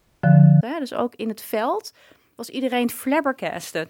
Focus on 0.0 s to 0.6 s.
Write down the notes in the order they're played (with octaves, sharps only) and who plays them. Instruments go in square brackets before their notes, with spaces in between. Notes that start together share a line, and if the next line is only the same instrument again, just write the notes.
[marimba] D3 F3